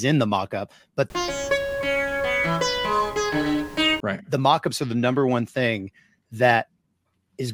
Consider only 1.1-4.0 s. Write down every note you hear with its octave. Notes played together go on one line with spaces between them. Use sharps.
F4
C#4
C#5
C#4
B3
E3
B4
G#3
G#4
D3
D#4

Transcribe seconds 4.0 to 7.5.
Right. the mock-ups are the number one thing that is